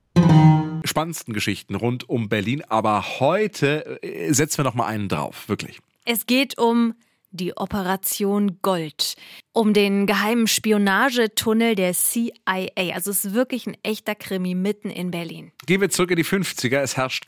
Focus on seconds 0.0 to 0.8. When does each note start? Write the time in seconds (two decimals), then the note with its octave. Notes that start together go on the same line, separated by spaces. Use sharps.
0.16 F3
0.23 E3
0.29 D#3